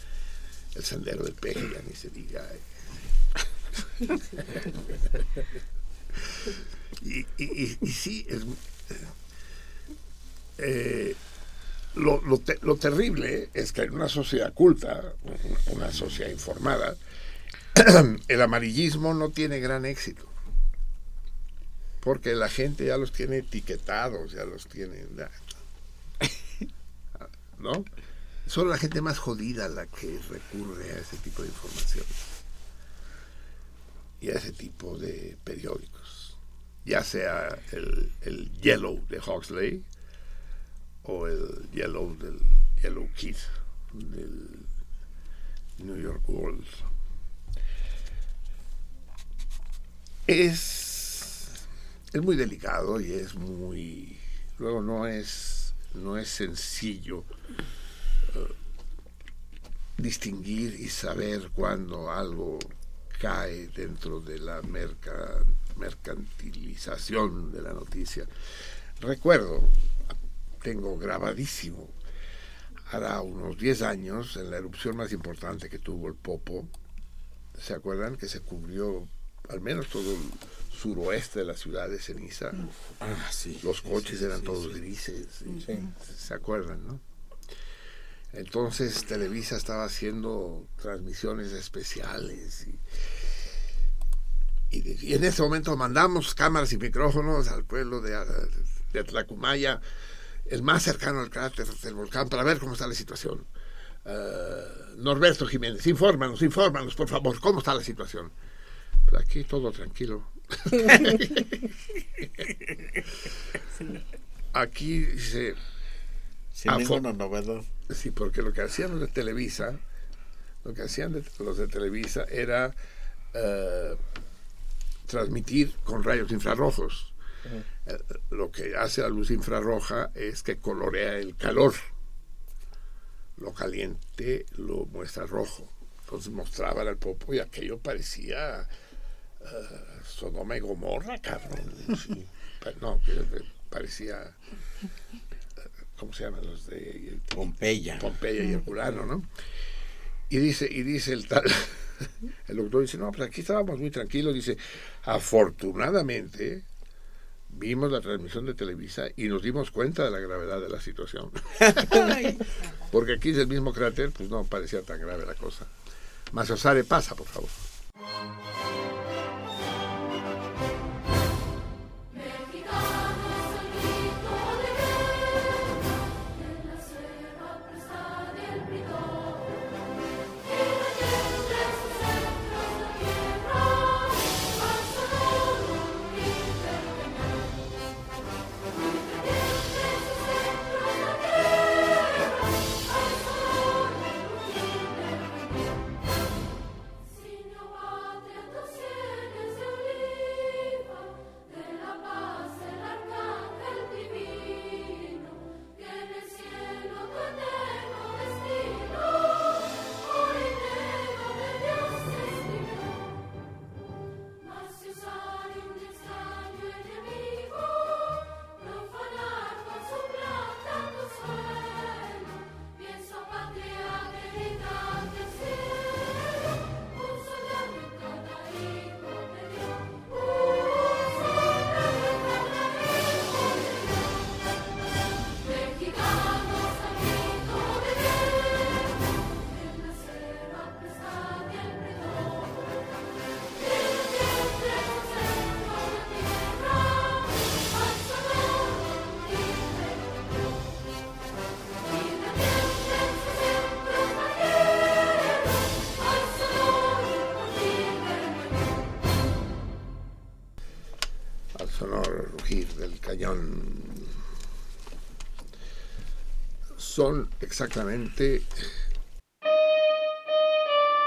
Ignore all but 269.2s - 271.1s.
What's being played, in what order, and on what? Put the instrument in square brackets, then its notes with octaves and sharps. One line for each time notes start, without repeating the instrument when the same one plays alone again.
[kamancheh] D#5
D#5
D5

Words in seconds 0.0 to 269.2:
El sendero del peje, ya ni se diga. y, y, y- y sí, es, eh, lo, lo te- lo terrible es que en una sociedad culta, una, sociedad informada, el amarillismo no tiene gran éxito. Porque la gente ya los tiene etiquetados, ya los tiene. ¿No? Solo la gente más jodida la que recurre a ese tipo de información. Y a ese tipo de periódicos. Ya sea el, el Yellow de Huxley o el Yellow del Yellow Kid del New York World. Es, es muy delicado y es muy... Luego no es, no es sencillo distinguir y saber cuándo algo cae dentro de la merca- mercantilización de la noticia. Recuerdo, tengo grabadísimo, hará unos 10 años, en la erupción más importante que tuvo el Popo, ¿se acuerdan? Que se cubrió al menos todo el suroeste de la ciudad de ceniza. Ah, sí. Los coches Sí, eran sí, todos grises. ¿Se acuerdan, no? Entonces Televisa estaba haciendo transmisiones especiales y, y, de- y en ese momento mandamos cámaras y micrófonos al pueblo de, de Atlacumaya, el más cercano al cráter del volcán, para ver cómo está la situación. Eh, Norberto Jiménez, infórmanos, infórmanos, por favor, ¿cómo está la situación? Pues aquí todo tranquilo. Aquí dice, Sin Ah, fue- novedad. Sí, porque lo que hacían los de Televisa, lo que hacían de- los de Televisa era eh, transmitir con rayos infrarrojos. Eh, lo que hace la luz infrarroja es que colorea el calor. Lo caliente lo muestra rojo. Entonces mostraban al popo y aquello parecía eh, Sodoma y Gomorra, cabrón. Pero no, que parecía. Eh, ¿Cómo se llaman los de Pompeya. Pompeya y Herculano, ¿no? Y dice, y dice el tal, el doctor dice, no, pues aquí estábamos muy tranquilos, dice, afortunadamente vimos la transmisión de Televisa y nos dimos cuenta de la gravedad de la situación. Porque aquí es el mismo cráter, pues no parecía tan grave la cosa. Masosare, pasa, por favor. Exactamente